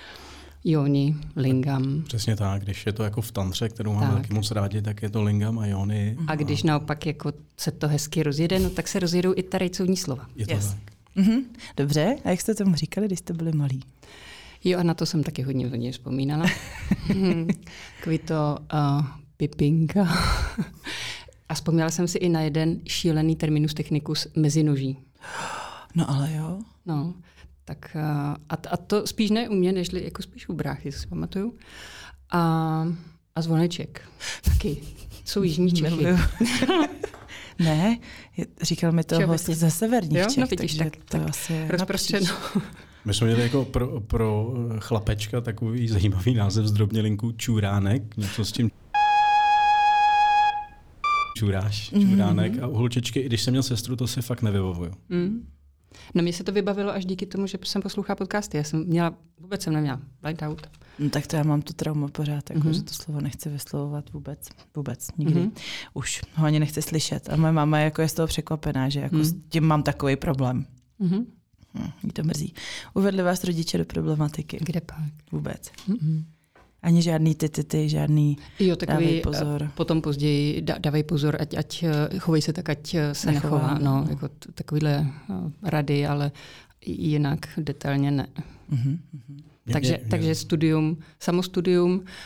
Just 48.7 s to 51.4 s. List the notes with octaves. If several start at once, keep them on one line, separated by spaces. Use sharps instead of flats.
G#5
D6